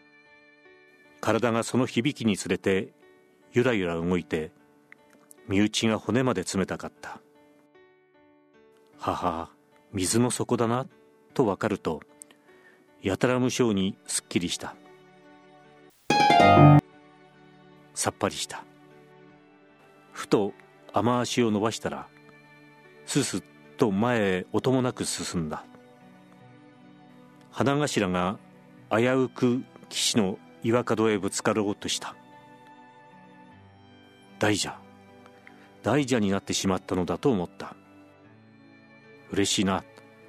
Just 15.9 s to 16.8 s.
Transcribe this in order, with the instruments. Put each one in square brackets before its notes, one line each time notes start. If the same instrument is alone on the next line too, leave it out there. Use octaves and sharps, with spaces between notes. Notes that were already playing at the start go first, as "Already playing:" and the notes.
[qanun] G#5
G5
F5
[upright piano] G1 [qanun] D#5
[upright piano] D3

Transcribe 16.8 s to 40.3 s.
さっぱりした。ふと雨足を伸ばしたらすすっと前へ音もなく進んだ。花頭が危うく岸の岩角へぶつかろうとした。大蛇。大蛇になってしまったのだと思った。嬉しいな。